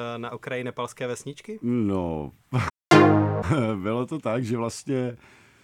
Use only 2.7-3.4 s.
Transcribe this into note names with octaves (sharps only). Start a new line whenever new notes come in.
G#2 D#3 F4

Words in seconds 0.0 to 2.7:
na okraji nepalské vesničky? No,